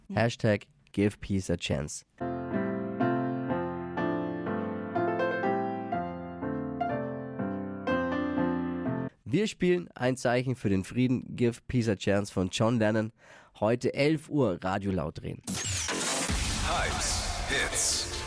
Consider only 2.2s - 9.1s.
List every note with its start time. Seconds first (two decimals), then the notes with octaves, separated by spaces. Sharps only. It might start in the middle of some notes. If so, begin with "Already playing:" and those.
Already playing: F2 C3 A3 C4 F4
2.51 A2 G3 C4
3.00 C3 A3 C4 F4
3.48 F2 F3 C4
3.97 A2 F3 A3 C4 D4
4.46 G2 F3 A3 C4
4.95 A2 F3 C4 F4
5.08 A4
5.19 C5
5.31 C5
5.43 A2 G3 C4 G4
5.92 F2 F3 C4 F5
6.41 F2 D3 A3 C4
6.81 F5
6.89 C3 A3 C4 D5
7.39 G2 G3 C4
7.87 F2 F3 C4 C5
8.12 D4
8.36 F2 F3 C4
8.85 C3 F3 A3